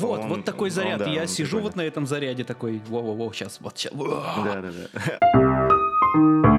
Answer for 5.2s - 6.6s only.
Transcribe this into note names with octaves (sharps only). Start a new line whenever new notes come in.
F5
C2
D#6
C6
D#3
D2